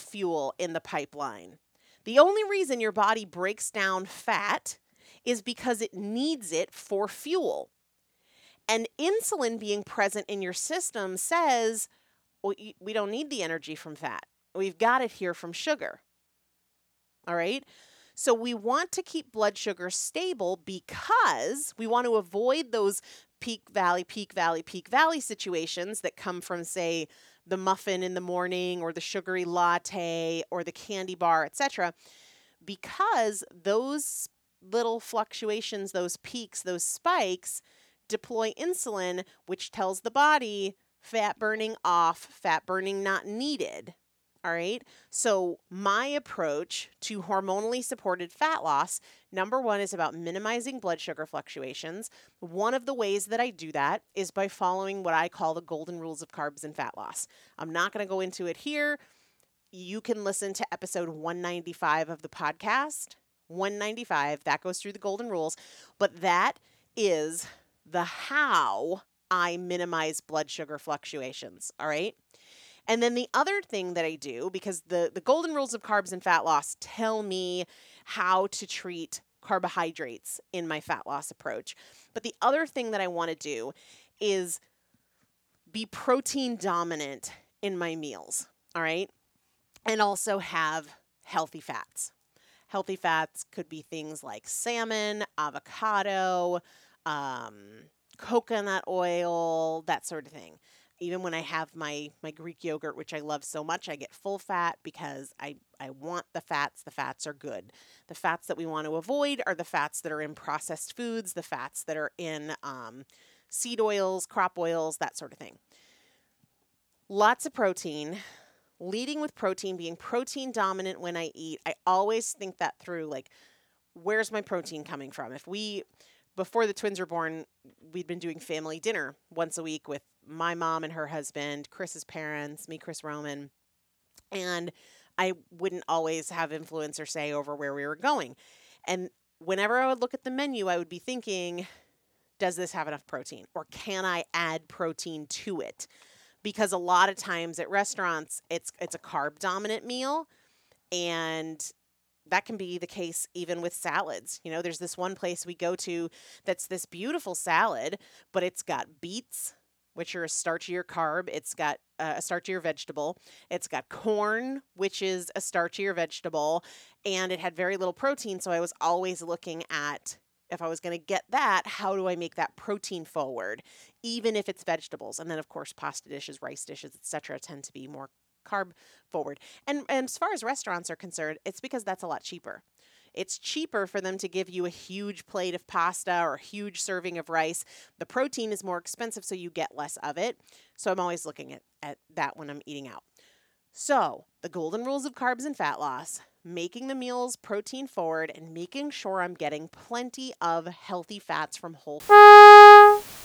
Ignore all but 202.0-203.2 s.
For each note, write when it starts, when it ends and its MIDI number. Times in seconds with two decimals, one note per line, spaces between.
202.12 202.96 68